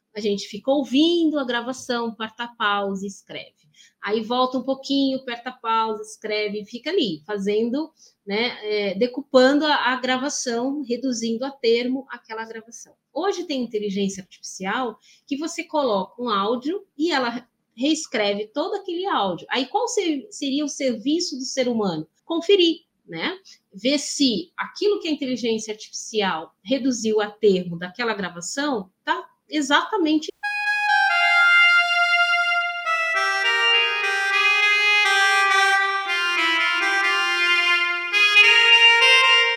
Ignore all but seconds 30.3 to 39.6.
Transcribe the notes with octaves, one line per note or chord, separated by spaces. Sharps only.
G#5
G#5
G5
F5
E5
G4
A#4
G#4
G4
G#4
G#4
G4
G4
F4
E4
F4
G4
F4
G#4
G#4
A#4
A#4
C5
A#4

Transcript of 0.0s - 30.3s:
A gente fica ouvindo a gravação, aperta pausa e escreve. Aí volta um pouquinho, aperta pausa, escreve, fica ali, fazendo, né, é, decupando a, a gravação, reduzindo a termo aquela gravação. Hoje tem inteligência artificial que você coloca um áudio e ela reescreve todo aquele áudio. Aí qual seria o serviço do ser humano? Conferir né? Ver se aquilo que a inteligência artificial reduziu a termo daquela gravação está exatamente